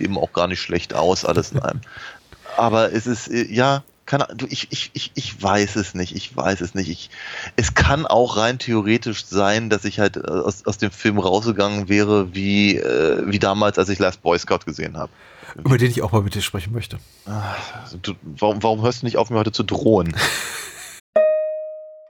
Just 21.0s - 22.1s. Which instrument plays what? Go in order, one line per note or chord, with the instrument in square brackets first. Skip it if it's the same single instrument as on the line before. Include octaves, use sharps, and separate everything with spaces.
[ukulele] D#5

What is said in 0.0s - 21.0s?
eben auch gar nicht schlecht aus alles in allem. Aber es ist äh, ja kann, du, ich, ich, ich, ich weiß es nicht, ich weiß es nicht. Ich, es kann auch rein theoretisch sein, dass ich halt äh, aus, aus dem Film rausgegangen wäre, wie, äh, wie damals, als ich Last Boy Scout gesehen habe. über den ich auch mal mit dir sprechen möchte. Also, du, warum, warum hörst du nicht auf, mir heute zu drohen?